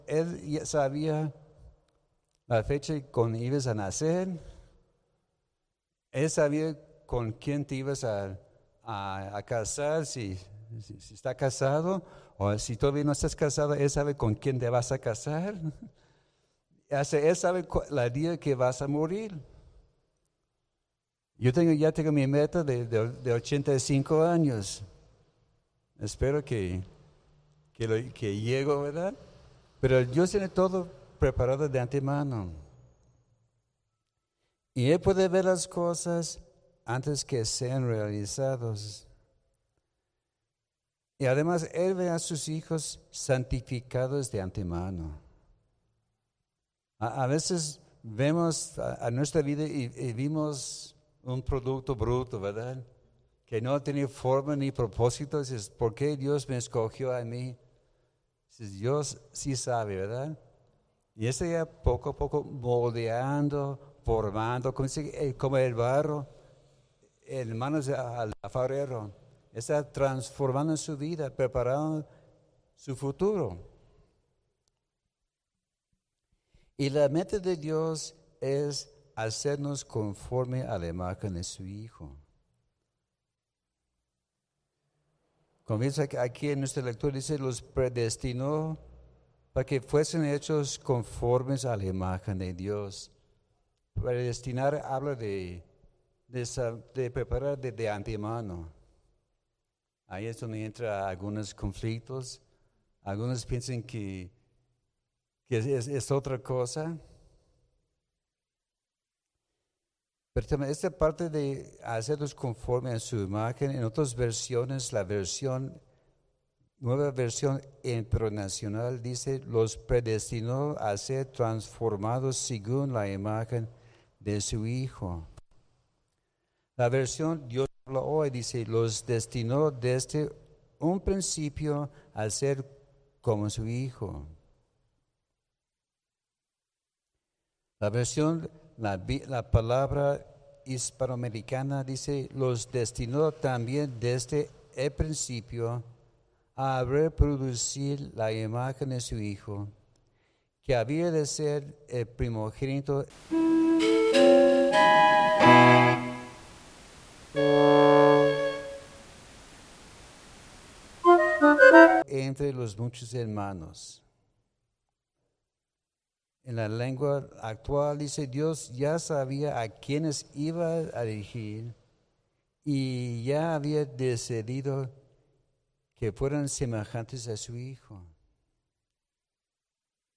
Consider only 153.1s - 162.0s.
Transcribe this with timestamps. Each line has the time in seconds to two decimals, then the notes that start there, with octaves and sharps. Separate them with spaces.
153.31 E4
153.80 A4
154.13 C4 F4 C#5
154.73 D#5 G#5 B5
155.38 B2 E4 G#5
157.36 D3 C#5
161.04 F4 C6
161.17 D#5
161.41 D4 D#6 F#6
161.58 C5 C#5 F#6 G6
161.72 E4 A#5 G6
161.86 F#5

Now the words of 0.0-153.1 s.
él, sabía la fecha con ibas a nacer, Él sabía con quién te ibas a, a casar, si si, está casado o si todavía no estás casado, Él sabe con quién te vas a casar. Él sabe la día que vas a morir. Yo tengo, ya tengo mi meta de, de, 85 años. Espero que, que, que llego, ¿verdad? Pero Dios tiene todo preparado de antemano. Y Él puede ver las cosas antes que sean realizadas. Y además Él ve a sus hijos santificados de antemano. A, veces vemos a, nuestra vida y, vimos un producto bruto, ¿verdad? Que no tiene forma ni propósito. Dices, ¿por qué Dios me escogió a mí? Dios sí sabe, ¿verdad? Y ese ya poco a poco moldeando, formando, eh, como el barro en manos del alfarero. Está transformando su vida, preparando su futuro. Y la meta de Dios es hacernos conforme a la imagen de su Hijo. Aquí en nuestra lectura, dice, los predestinó para que fuesen hechos conformes a la imagen de Dios. Predestinar habla de, de, preparar de, antemano. Ahí es donde entra algunos conflictos. Algunos piensan que, que es, otra cosa. Esta parte de hacerlos conforme a su imagen, en otras versiones, la versión nueva versión internacional dice, los predestinó a ser transformados según la imagen de su Hijo. La versión Dios habla hoy dice, los destinó desde un principio a ser como su Hijo. La versión, la, la palabra hispanoamericana dice, los destinó también desde el principio a reproducir la imagen de su Hijo, que había de ser el primogénito